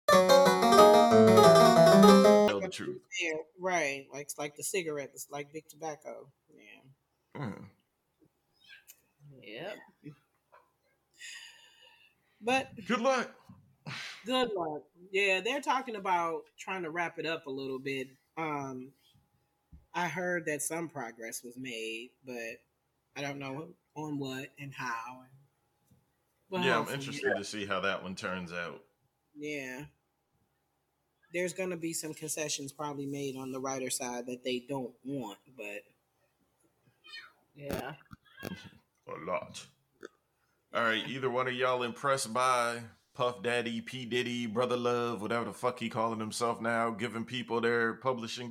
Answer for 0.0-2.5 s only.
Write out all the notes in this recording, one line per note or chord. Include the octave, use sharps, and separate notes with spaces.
D5
F#3 C#5
C#4 C5
F#3 B4
A#3
G4
D#4 G#4
A#3
A2
F#3
G#4
E3 G4
A#3 G4
F#4
E3
F#4
G3
G#4
C4 G4
G#3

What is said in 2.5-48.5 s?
tell the truth? fair. Right. Like like the cigarettes, like big tobacco. Yeah. Mm. Yep. But Good luck. Good luck. Yeah, they're talking about trying to wrap it up a little bit. Um, I heard that some progress was made, but I don't know on what and how. But yeah, I'm hopefully- interested to see how that one turns out. Yeah, there's going to be some concessions probably made on the writer side that they don't want, but Yeah. A lot. All right, either one of y'all impressed by Puff Daddy, P Diddy, Brother Love, whatever the fuck he calling himself now, giving people their publishing